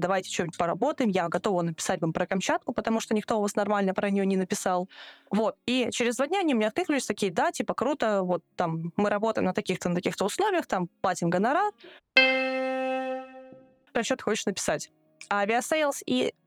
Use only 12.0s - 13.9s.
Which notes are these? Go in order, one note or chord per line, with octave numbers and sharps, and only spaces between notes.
C4 C5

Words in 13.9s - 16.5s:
ты хочешь написать. А Aviasales и